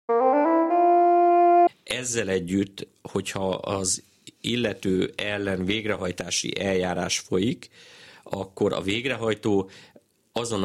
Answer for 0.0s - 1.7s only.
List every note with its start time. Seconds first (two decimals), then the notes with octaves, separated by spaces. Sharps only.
0.09 A#3
0.21 C4
0.33 D4
0.45 E4
0.70 F4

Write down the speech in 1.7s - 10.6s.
Ezzel együtt, hogyha az illető ellen végrehajtási eljárás folyik, akkor a végrehajtó azon